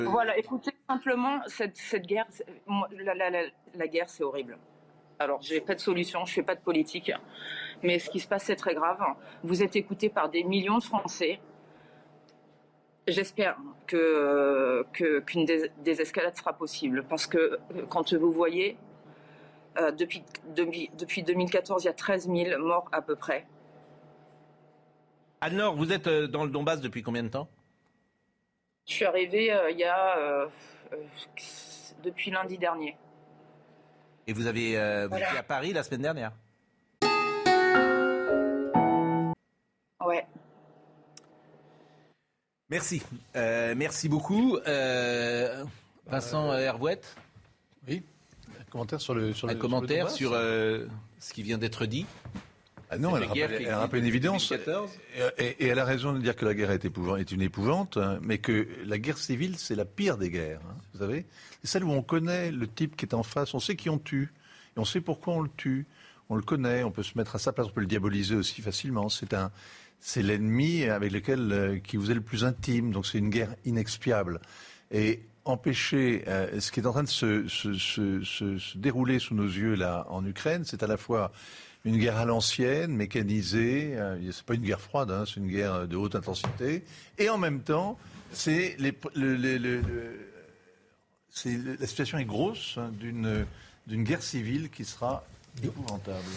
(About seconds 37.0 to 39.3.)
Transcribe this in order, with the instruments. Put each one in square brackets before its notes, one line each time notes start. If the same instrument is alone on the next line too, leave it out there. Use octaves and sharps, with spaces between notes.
[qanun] G#4 A5
F#4
[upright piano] C4 F6
C#4 G#4 D#5
E3 F#5 A5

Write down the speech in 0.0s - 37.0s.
Voilà, écoutez, simplement, cette, cette guerre, la, la, la, guerre, c'est horrible. Alors, j'ai pas de solution, je fais pas de politique, mais ce qui se passe, c'est très grave. Vous êtes écouté par des millions de Français. J'espère que qu'une désescalade sera possible, parce que euh, quand vous voyez, euh, depuis, depuis 2014, il y a 13 000 morts à peu près. Anne-Laure, vous êtes euh, dans le Donbass depuis combien de temps? Je suis arrivée il y a depuis lundi dernier. Et vous avez vous étiez à Paris la semaine dernière?